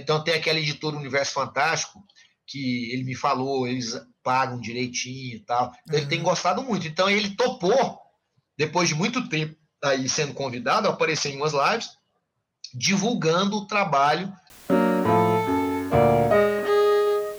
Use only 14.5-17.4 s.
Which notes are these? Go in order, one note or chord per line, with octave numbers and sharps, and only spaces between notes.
F#3 A#3 D4
A2 F3 A4
F#2
D2 A#2 A#3 D5
G#3 D#5
G#4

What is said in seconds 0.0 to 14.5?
Então tem aquela editora Universo Fantástico que ele me falou, eles pagam direitinho e tal. Então, Ele tem uhum. gostado muito. Então ele topou, depois de muito tempo aí sendo convidado a aparecer em umas lives, divulgando o trabalho